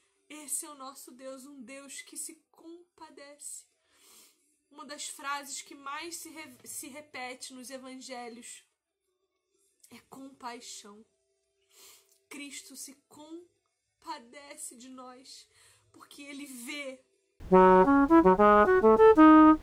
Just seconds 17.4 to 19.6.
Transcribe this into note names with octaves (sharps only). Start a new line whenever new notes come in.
F#3
C#4
E4
F#3
G#3
F#4
A3
A4
D#4